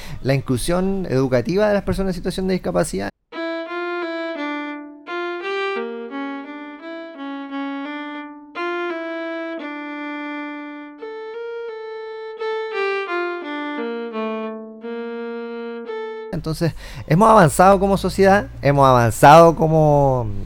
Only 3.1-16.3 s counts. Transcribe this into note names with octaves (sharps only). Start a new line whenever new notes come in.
E4
F4
E4
D4
F4
G4
A#3
C#4
D4
E4
C#4
C#4
D4
F4
E4
D4
A4
A#4
A4
A4
G4
F4
D4
A#3
A3
A#3
A4